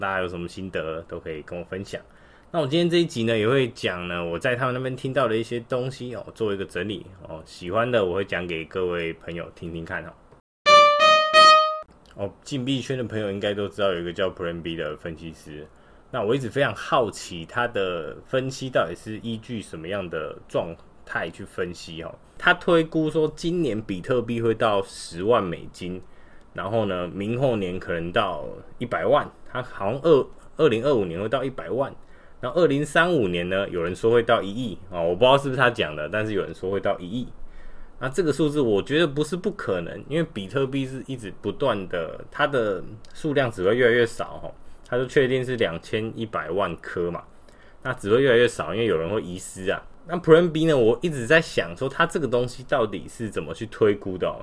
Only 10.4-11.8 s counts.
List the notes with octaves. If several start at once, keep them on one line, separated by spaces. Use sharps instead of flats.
D5
D#5
D#5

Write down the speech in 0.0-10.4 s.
大家有什么心得都可以跟我分享。那我今天这一集呢，也会讲呢我在他们那边听到的一些东西哦，做一个整理哦。喜欢的我会讲给各位朋友听听看哦。